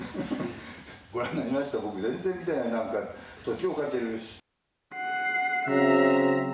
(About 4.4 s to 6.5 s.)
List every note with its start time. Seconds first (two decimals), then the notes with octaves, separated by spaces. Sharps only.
4.96 F#5 C7
5.68 C#3 F#3 C4 E5 A#5